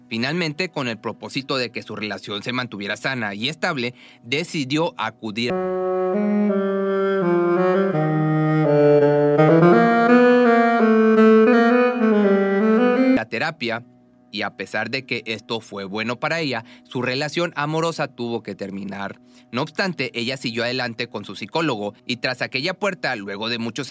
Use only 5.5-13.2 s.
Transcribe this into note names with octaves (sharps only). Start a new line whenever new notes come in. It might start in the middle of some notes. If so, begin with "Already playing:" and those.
Already playing: F#3
G#3
G3
F3
F#3
G3
D#3
D3
D3
D#3
E3
F3
A#3
B3
A#3
A3
A3
B3
A#3
B3
A3
G#3
G3
A3
B3
C4